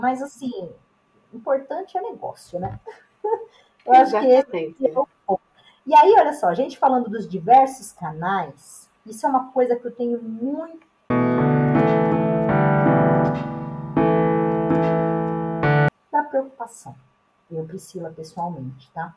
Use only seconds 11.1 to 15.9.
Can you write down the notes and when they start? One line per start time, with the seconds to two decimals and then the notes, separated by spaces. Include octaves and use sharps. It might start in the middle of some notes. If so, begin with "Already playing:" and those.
Already playing: B2 E3 A3
11.38 D3
11.75 E3 A3
12.12 E3 A3
12.49 D3 G3
12.86 B2 E3
13.97 E3 A3
14.70 E3 A3
15.63 D3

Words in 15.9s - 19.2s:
da preocupação. Eu, Priscila, pessoalmente, tá?